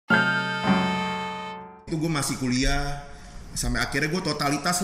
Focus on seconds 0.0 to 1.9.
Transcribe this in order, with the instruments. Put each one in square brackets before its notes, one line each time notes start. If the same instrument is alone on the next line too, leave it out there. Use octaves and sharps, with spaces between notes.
[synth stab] C3 F#3 A3 [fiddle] A4 D#5 [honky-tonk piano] F6 G6
[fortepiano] C#2 F#2